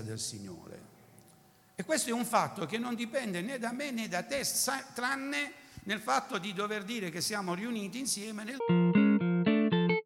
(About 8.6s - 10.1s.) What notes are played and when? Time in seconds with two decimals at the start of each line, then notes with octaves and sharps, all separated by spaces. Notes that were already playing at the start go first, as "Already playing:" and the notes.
Already playing: A#4
8.69 F3
8.95 G#3 C#4
9.21 F3
9.46 A3 D4
9.72 F3 A4
9.89 A4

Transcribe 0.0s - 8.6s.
del Signore. E questo è un fatto che non dipende né da me né da te, tranne nel fatto di dover dire che siamo riuniti insieme nel